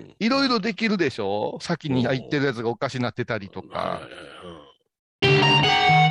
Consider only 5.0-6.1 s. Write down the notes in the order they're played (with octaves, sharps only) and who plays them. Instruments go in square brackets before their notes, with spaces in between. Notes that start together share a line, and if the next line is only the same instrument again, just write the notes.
[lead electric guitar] C#2 D3 [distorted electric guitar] G4
[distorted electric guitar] A#5
[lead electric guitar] G#4 G5 [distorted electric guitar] F#5
[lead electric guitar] D#3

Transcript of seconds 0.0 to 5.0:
いろいろできるでしょ？先に入ってるやつがおかしなってたりとか